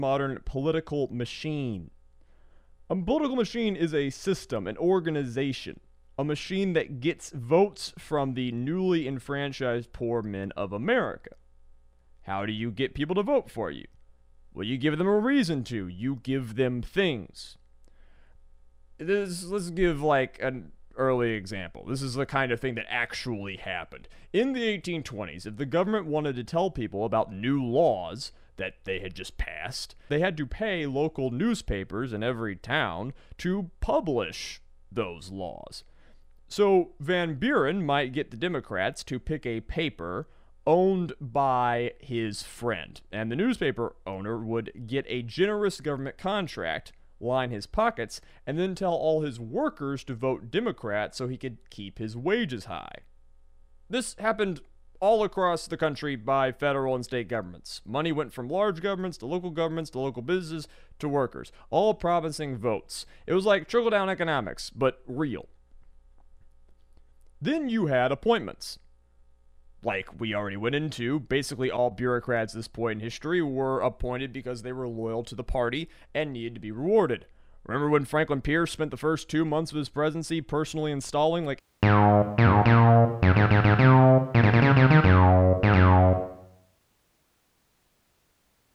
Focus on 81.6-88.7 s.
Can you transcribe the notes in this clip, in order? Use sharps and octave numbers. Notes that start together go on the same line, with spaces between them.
G#2
A#2
F#2
G#2
A#2
F#2
G#2
G#2
G#2
C3
A#2
G#2
A#2
C#3
C3
D#3
F#2
G#2
F#2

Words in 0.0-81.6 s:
modern political machine. A political machine is a system, an organization a machine that gets votes from the newly enfranchised poor men of America. How do you get people to vote for you? Well, you give them a reason to. You give them things. This, let's give like an early example. This is the kind of thing that actually happened. In the 1820s, if the government wanted to tell people about new laws that they had just passed, they had to pay local newspapers in every town to publish those laws. So Van Buren might get the Democrats to pick a paper owned by his friend, and the newspaper owner would get a generous government contract, line his pockets, and then tell all his workers to vote Democrat so he could keep his wages high. This happened all across the country by federal and state governments. Money went from large governments to local governments to local businesses to workers, all promising votes. It was like trickle down economics, but real. Then you had appointments. Like we already went into, basically all bureaucrats at this point in history were appointed because they were loyal to the party and needed to be rewarded. Remember when Franklin Pierce spent the first two months of his presidency personally installing like